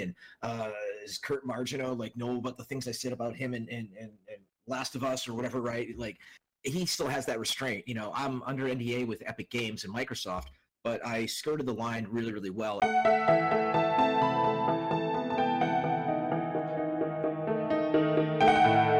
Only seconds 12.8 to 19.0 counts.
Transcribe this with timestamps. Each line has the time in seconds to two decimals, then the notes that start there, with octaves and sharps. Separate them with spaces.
12.82 A3 F#5
13.05 A3 E5
13.28 E3 E5
13.51 A3 E5
13.74 E3 A5
13.98 C4 A5
14.21 C3 B5
14.44 A3 A5
14.68 E3 A5
14.91 E3 A5
15.14 B3 A5
15.30 A5
15.37 B3 G5
15.61 E3 F#5
15.84 E3
16.08 D#4
16.32 E3
16.55 D#3
16.77 D#4
17.01 D#3
17.24 D#3
17.47 A3
17.70 D#4
17.94 D#3
18.17 D#3
18.41 A3 G5
18.48 F#5
18.56 G5
18.64 A2